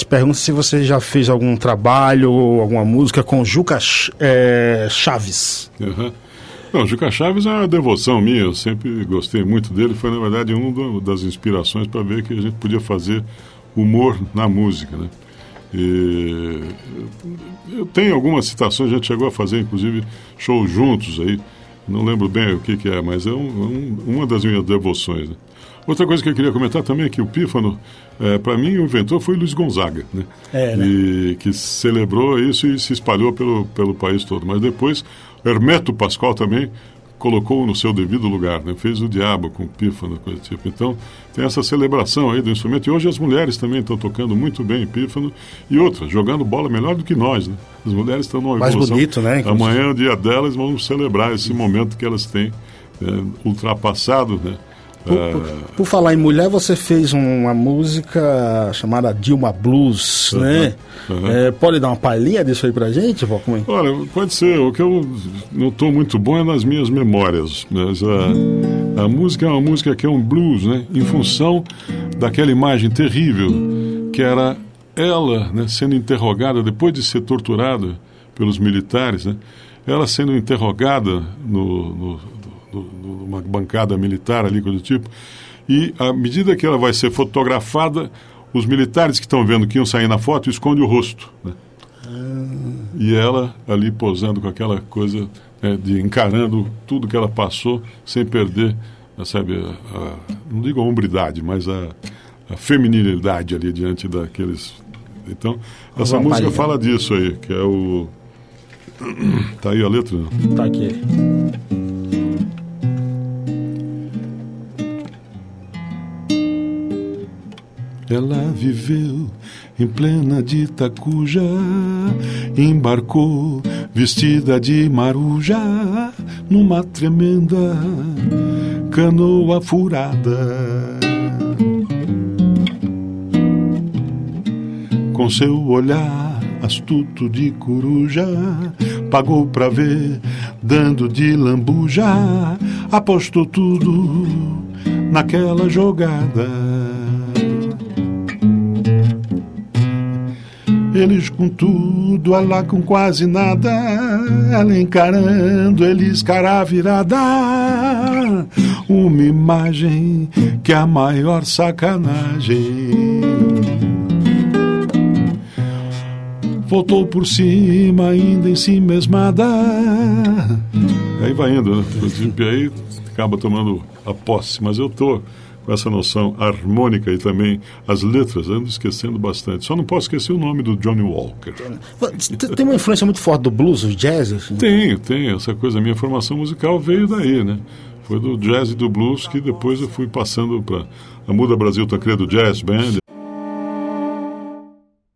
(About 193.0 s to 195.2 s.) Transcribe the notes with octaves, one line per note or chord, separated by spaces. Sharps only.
G#3 D4